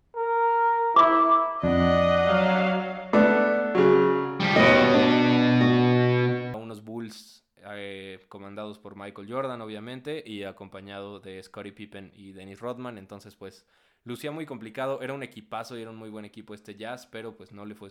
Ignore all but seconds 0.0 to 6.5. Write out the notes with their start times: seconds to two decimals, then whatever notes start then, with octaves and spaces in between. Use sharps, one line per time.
0.16 A#4
0.96 E4 D6
1.63 F2 D4 D#5 F#5
2.25 F#3 F5
3.13 A3 B3 D4
3.75 C#3 F#3
4.40 F3 G3
4.56 D#2 B2 G3 D#5
4.94 D4
5.61 F#4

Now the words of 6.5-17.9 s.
unos Bulls eh, comandados por Michael Jordan, obviamente, y acompañado de Scottie Pippen y Dennis Rodman. Entonces, pues, lucía muy complicado. Era un equipazo y era un muy buen equipo este Jazz, pero pues no le fue